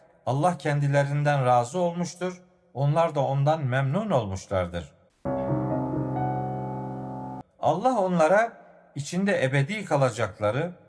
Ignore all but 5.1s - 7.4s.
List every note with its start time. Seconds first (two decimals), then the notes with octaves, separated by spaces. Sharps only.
5.25 C2 C#5
5.48 C3 D#3
5.70 C2 D#5
5.93 C3 D#3
6.16 F#5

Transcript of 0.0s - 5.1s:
Allah kendilerinden razı olmuştur, onlar da ondan memnun olmuşlardır.